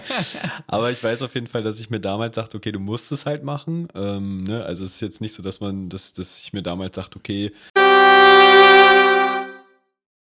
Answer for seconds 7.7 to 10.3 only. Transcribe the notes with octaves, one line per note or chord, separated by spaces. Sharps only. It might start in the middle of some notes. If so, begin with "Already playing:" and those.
G3 C4 F#4 G4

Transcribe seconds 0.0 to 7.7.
Aber ich weiß auf jeden Fall, dass ich mir damals dachte, okay, du musst es halt machen. Ähm, ne? Also es ist jetzt nicht so, dass man, dass, dass ich mir damals dachte, okay,